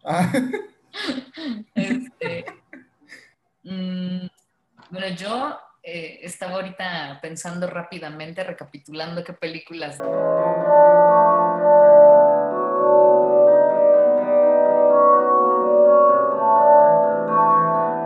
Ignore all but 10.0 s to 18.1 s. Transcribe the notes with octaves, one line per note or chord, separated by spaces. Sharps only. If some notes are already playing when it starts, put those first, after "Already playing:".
Already playing: C#3 E3 C#4
G#3
F3
D4
F3
A3
F3
D4
D3
B3
E4
F#3
D3
B3
G3
D#4
G3
B3
G3
D#4
G3
C#4
F#4
A#3
G3
C#4
C3
A3
D4
E3
C3
A3
E3
B3